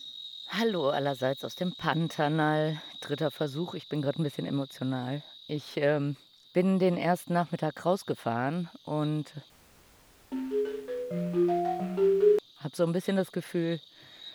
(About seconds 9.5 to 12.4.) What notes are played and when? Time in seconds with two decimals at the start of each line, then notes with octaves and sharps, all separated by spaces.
10.32 C4
10.51 G#4
10.65 A4
10.88 B4
11.11 F3
11.33 F4
11.48 F5
11.65 F#5
11.80 F#3
11.97 G4
12.20 G#4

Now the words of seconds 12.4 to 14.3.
habe so ein bisschen das Gefühl,